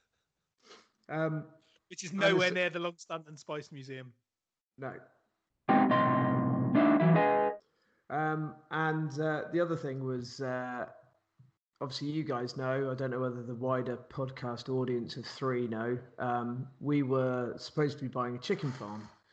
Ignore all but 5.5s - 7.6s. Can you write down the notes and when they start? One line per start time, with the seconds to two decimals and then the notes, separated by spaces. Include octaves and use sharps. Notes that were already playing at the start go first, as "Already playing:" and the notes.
5.69 G#3 B3 C4 D#4 G4 G5
5.89 B1 A2 C3 D#5 C6
6.75 A3 D4 D#4 E5
7.00 E3 F#3 E4
7.15 G#4 B4 D#5 G#5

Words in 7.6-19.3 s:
Um, and uh, the other thing was uh, obviously you guys know. I don't know whether the wider podcast audience of three know. Um, we were supposed to be buying a chicken farm